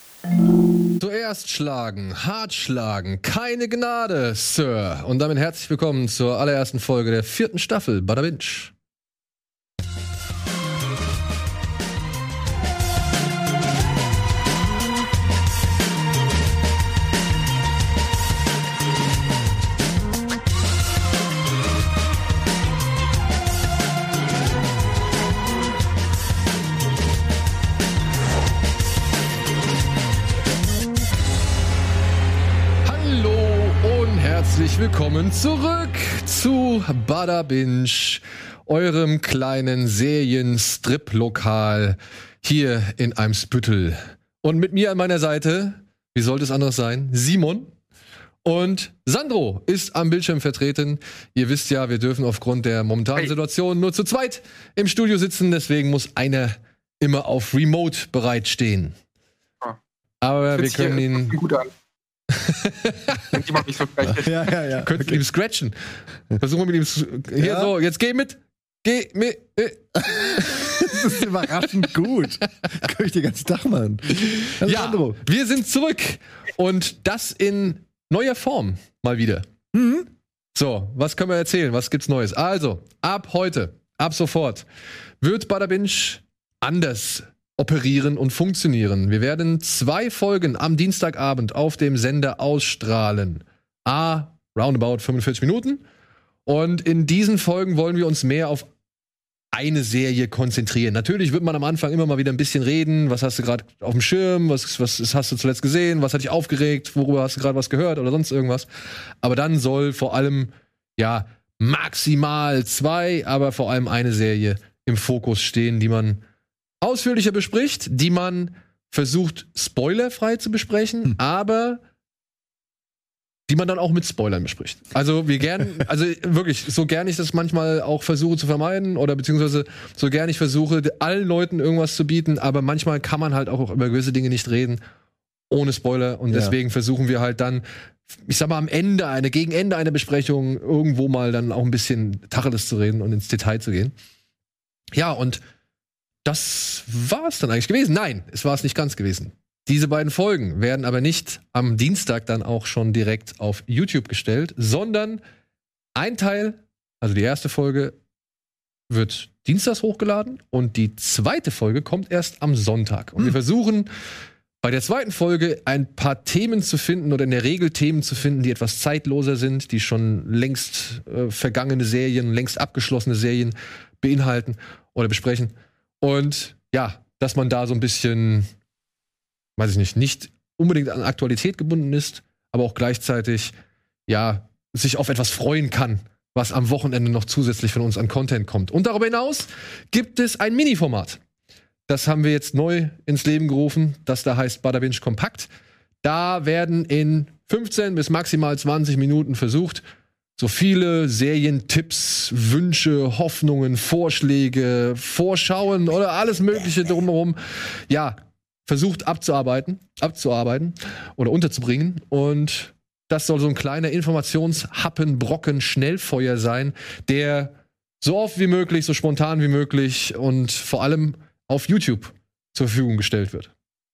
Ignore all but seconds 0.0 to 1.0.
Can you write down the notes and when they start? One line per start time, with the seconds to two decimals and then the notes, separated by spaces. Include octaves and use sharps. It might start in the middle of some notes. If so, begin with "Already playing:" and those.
0.24 F3
0.31 A3
0.39 E4
0.46 F4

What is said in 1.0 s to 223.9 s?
Zuerst schlagen, hart schlagen, keine Gnade, Sir. Und damit herzlich willkommen zur allerersten Folge der vierten Staffel Bada Binge. Herzlich willkommen zurück zu Bada Binge, eurem kleinen Serien-Strip-Lokal hier in Eimsbüttel. Und mit mir an meiner Seite, wie sollte es anders sein, Simon. Und Sandro ist am Bildschirm vertreten. Ihr wisst ja, wir dürfen aufgrund der momentanen. Situation nur zu zweit im Studio sitzen. Deswegen muss einer immer auf Remote bereitstehen. Ah. Aber wir können ihn gut an. Wenn jemand mich so gleich Ja, ja, ja. Könnten mit ihm scratchen. Versuchen wir mit ihm zu, hier Ja. so, jetzt geh mit. Geh mit. äh. Das ist überraschend gut. Kann ich den ganzen Tag machen. Hallo, Ja, wir sind zurück und das in neuer Form mal wieder. Mhm. So, was können wir erzählen? Was gibt's Neues? Also, ab heute, ab sofort wird Bada Binge anders operieren und funktionieren. Wir werden zwei Folgen am Dienstagabend auf dem Sender ausstrahlen. A, roundabout 45 Minuten. Und in diesen Folgen wollen wir uns mehr auf eine Serie konzentrieren. Natürlich wird man am Anfang immer mal wieder ein bisschen reden. Was hast du gerade auf dem Schirm? Was, was hast du zuletzt gesehen? Was hat dich aufgeregt? Worüber hast du gerade was gehört oder sonst irgendwas? Aber dann soll vor allem, ja, maximal zwei, aber vor allem eine Serie im Fokus stehen, die man ausführlicher bespricht, die man versucht, spoilerfrei zu besprechen, aber die man dann auch mit Spoilern bespricht. Also wir gern, also wirklich, so gern ich das manchmal auch versuche zu vermeiden oder beziehungsweise so gern ich versuche, allen Leuten irgendwas zu bieten, aber manchmal kann man halt auch über gewisse Dinge nicht reden ohne Spoiler und Ja. deswegen versuchen wir halt dann, ich sag mal am Ende, eine gegen Ende einer Besprechung irgendwo mal dann auch ein bisschen Tacheles zu reden und ins Detail zu gehen. Ja, und das war es dann eigentlich gewesen. Nein, es war es nicht ganz gewesen. Diese beiden Folgen werden aber nicht am Dienstag dann auch schon direkt auf YouTube gestellt, sondern ein Teil, also die erste Folge, wird dienstags hochgeladen und die zweite Folge kommt erst am Sonntag. Und wir versuchen bei der zweiten Folge ein paar Themen zu finden oder in der Regel Themen zu finden, die etwas zeitloser sind, die schon längst äh, vergangene Serien, längst abgeschlossene Serien beinhalten oder besprechen. Und ja, dass man da so ein bisschen, weiß ich nicht, nicht unbedingt an Aktualität gebunden ist, aber auch gleichzeitig, ja, sich auf etwas freuen kann, was am Wochenende noch zusätzlich von uns an Content kommt. Und darüber hinaus gibt es ein Mini-Format. Das haben wir jetzt neu ins Leben gerufen. Das da heißt Bada Binge Kompakt. Da werden in 15 bis maximal 20 Minuten versucht, so viele Serientipps, Wünsche, Hoffnungen, Vorschläge, Vorschauen oder alles Mögliche drumherum, ja, versucht abzuarbeiten, abzuarbeiten oder unterzubringen. Und das soll so ein kleiner Informationshappen, Brocken, Schnellfeuer sein, der so oft wie möglich, so spontan wie möglich und vor allem auf YouTube zur Verfügung gestellt wird.